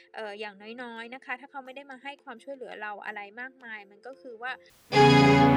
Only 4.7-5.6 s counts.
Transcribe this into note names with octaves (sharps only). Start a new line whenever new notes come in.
E2 C#3 G3 B3 G#4